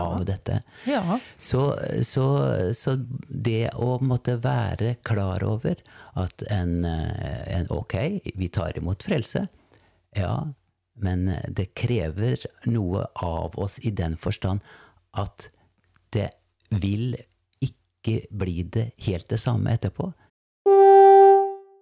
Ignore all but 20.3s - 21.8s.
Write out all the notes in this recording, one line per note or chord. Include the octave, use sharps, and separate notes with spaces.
G4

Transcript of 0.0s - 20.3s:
av dette. Ja. Så, så, så det å måtte være klar over at en, eh, en Ok, vi tar imot frelse. Ja, men det krever noe av oss i den forstand at det vil ikke bli det helt det samme etterpå.